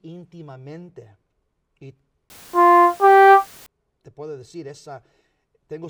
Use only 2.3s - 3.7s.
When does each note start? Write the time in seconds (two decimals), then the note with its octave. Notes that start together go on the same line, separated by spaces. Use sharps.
2.56 F4
3.02 G4